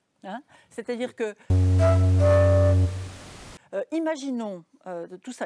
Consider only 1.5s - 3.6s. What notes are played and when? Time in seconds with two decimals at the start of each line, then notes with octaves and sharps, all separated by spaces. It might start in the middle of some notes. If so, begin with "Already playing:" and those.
Already playing: F#2
1.80 E5
2.20 D5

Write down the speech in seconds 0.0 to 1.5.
Hein. C'est-à-dire que,